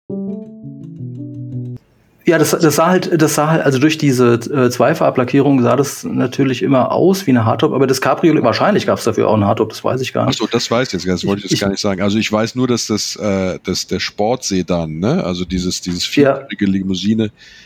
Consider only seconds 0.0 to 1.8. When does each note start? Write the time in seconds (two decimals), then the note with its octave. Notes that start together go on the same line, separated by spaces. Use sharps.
0.10 G3
0.27 A3
0.45 A3
0.63 C#3
0.81 E3
0.99 B2
1.17 D4
1.35 B2
1.52 B2